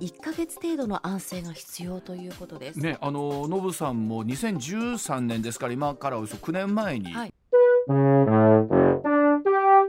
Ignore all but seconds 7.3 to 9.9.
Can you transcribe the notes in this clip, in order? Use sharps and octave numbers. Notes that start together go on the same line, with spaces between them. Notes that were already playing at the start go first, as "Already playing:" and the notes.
B4
C#3
A2
F#1
D4
G4